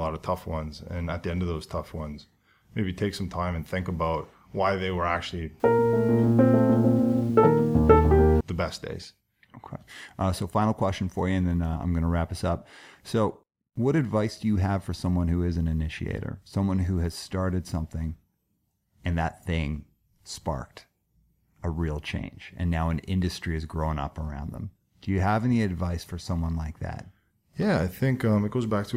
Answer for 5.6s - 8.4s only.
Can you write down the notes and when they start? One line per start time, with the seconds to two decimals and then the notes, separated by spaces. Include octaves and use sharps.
5.63 A#2 A#4
5.79 A#2
5.93 A3
6.09 A#2
6.23 A#2
6.39 C4
6.54 A3
6.69 A#2
6.84 C4
6.99 A#2
7.13 A#2
7.29 A#2
7.37 A4
7.43 D#3 A#4
7.59 A#3
7.75 D#2
7.89 D#2 A4
8.04 D#2
8.11 G4
8.19 A#3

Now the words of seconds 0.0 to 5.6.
a lot of tough ones, and at the end of those tough ones, maybe take some time and think about why they were actually